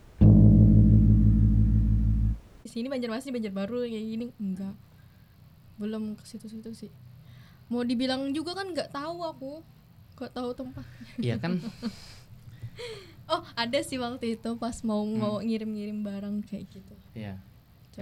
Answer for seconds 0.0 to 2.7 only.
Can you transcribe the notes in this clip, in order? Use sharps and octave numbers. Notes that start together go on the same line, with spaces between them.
A1 G#2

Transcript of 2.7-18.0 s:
sini Banjarmasin Banjarbaru kayak gini enggak belum ke situ-situ sih mau dibilang juga kan nggak tahu aku nggak tahu tempat Iya kan? oh ada sih waktu itu pas mau Hmm. mau ngirim-ngirim barang kayak gitu Iya. Ya,